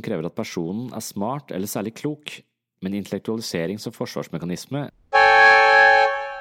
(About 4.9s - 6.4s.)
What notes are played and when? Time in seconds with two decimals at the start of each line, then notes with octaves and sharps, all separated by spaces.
5.14 A4 C#5 G5 G#5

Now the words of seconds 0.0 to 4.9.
krever at personen er smart eller særlig klok, men intellektualisering som forsvarsmekanisme